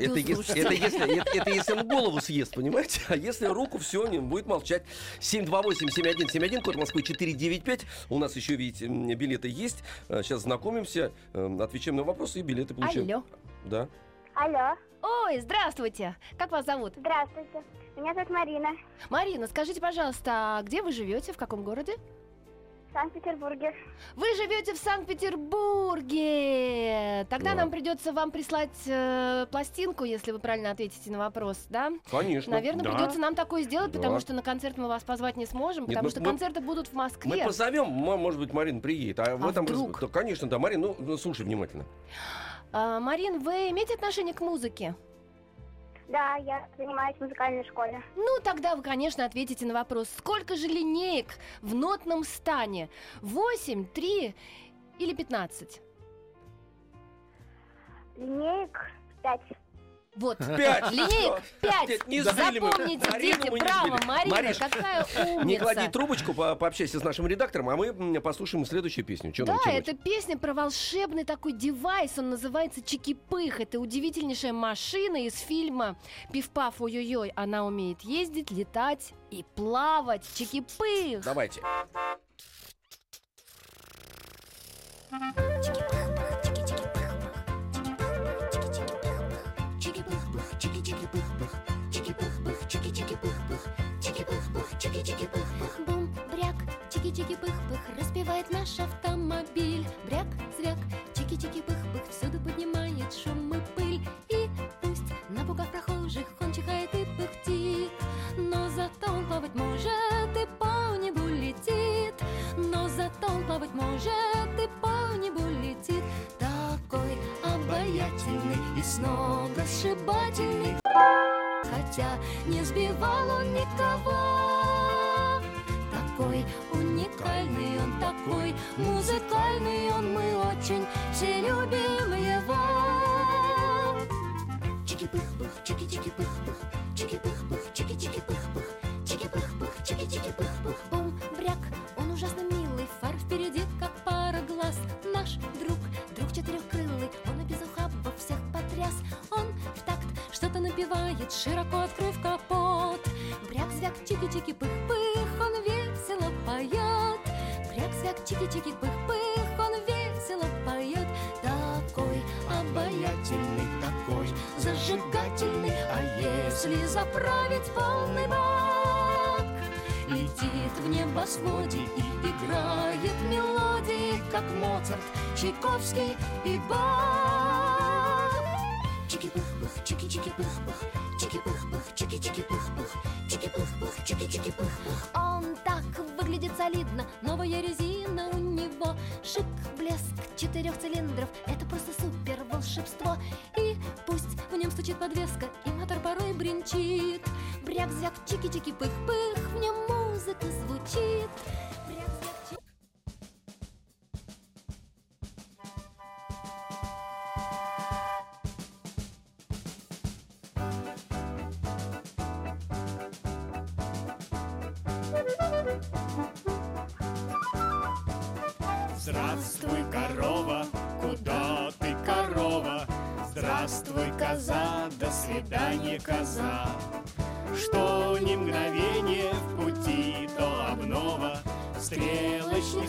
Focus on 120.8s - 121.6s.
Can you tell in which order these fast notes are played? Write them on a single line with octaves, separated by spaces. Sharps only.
G5 G#5 E4 C5